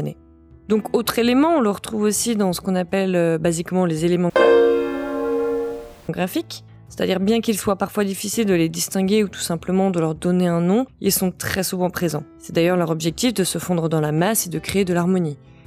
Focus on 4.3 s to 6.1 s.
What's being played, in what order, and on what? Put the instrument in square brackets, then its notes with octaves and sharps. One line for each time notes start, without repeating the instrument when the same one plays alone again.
[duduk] C#4 [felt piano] F4 [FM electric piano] A#4 D5 [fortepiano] C5